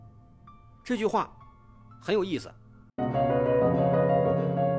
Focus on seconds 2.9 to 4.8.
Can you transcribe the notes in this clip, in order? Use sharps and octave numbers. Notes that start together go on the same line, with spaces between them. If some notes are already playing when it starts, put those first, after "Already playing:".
C#2 B2 D#5 F#5
C#5 F5
B4 D#5
B4 D#5
F2 C#3 D#5 F#5
C#5 F5
B4 D#5
C#5 F5
F2 C#3 A#4 C#5
C#5 F5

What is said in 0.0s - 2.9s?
这句话很有意思。